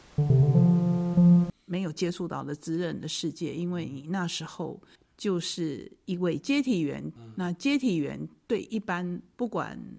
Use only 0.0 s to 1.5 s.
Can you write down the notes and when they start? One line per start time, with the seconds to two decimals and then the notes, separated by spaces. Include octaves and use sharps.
0.18 D3
0.30 C3
0.43 D3
0.55 F3
1.17 F3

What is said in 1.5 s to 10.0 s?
没有接触到的滋润的世界，因为你那时候就是一位接体员。那接体员对一般不管